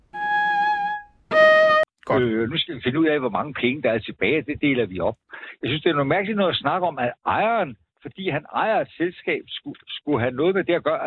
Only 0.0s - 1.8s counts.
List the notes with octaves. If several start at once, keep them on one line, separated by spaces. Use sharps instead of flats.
G#5
D#5